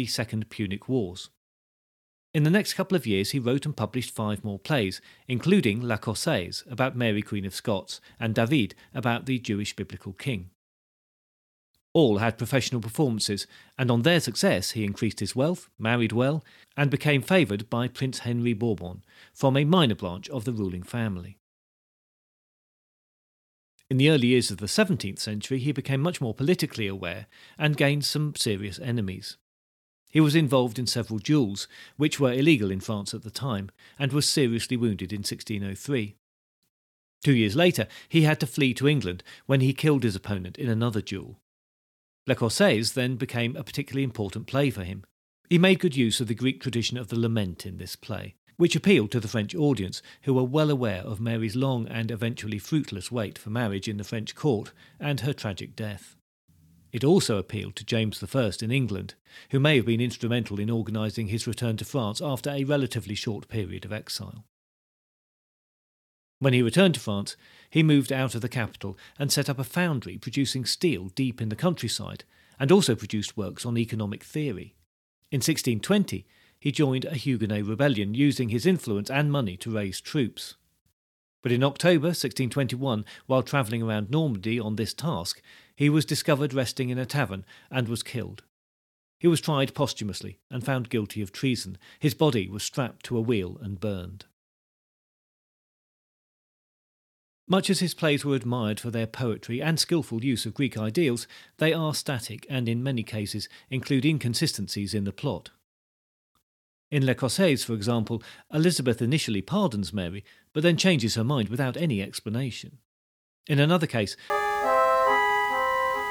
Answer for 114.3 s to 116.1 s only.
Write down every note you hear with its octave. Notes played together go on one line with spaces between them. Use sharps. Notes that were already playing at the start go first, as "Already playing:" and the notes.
Already playing: G#4 D5
C4 E5
G#4 B5
C4
G#4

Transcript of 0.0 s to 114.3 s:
the Second Punic Wars. In the next couple of years, he wrote and published five more plays, including La Écossaise, about Mary, Queen of Scots, and David, about the Jewish biblical king. All had professional performances, and on their success he increased his wealth, married well, and became favoured by Prince Henry Bourbon from a minor branch of the ruling family. In the early years of the 17th century, he became much more politically aware and gained some serious enemies. He was involved in several duels, which were illegal in France at the time, and was seriously wounded in 1603. Two years later, he had to flee to England when he killed his opponent in another duel. Le Écossaise then became a particularly important play for him. He made good use of the Greek tradition of the lament in this play, which appealed to the French audience, who were well aware of Mary's long and eventually fruitless wait for marriage in the French court and her tragic death. It also appealed to James I in England, who may have been instrumental in organising his return to France after a relatively short period of exile. When he returned to France, he moved out of the capital and set up a foundry producing steel deep in the countryside, and also produced works on economic theory. In 1620, he joined a Huguenot rebellion, using his influence and money to raise troops. But in October 1621, while travelling around Normandy on this task, he was discovered resting in a tavern and was killed. He was tried posthumously and found guilty of treason. His body was strapped to a wheel and burned. Much as his plays were admired for their poetry and skilful use of Greek ideals, they are static and in many cases include inconsistencies in the plot. In Le Écossaise, for example, Elizabeth initially pardons Mary, but then changes her mind without any explanation. In another case,